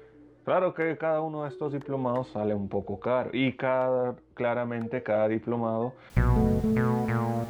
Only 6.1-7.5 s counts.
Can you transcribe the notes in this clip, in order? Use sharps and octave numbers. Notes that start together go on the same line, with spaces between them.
A#1 B2
F#1 A3
A3
B2
A#2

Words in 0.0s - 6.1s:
Claro que cada uno de estos diplomados sale un poco caro y cada, claramente cada diplomado